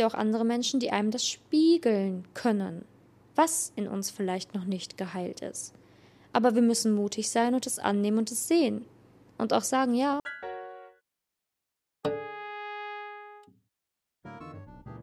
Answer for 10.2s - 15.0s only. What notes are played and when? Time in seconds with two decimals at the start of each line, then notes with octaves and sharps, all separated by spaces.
10.25 F6 F#6 G#6 B6
10.42 F#4 A#4 C#5 F#5
12.05 D3 G#4
14.25 A2 D3 F#3 A#3 E4 A#4
14.40 E2 D3 D#3 F4 C#6 E6
14.54 G2 C#5
14.67 D1 B1 D4
14.86 C#2 A#2 D#3 E3 D4 G4 G#4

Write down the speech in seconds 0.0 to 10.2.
ja auch andere Menschen, die einem das spiegeln können, was in uns vielleicht noch nicht geheilt ist. Aber wir müssen mutig sein und es annehmen und es sehen. Und auch sagen, ja,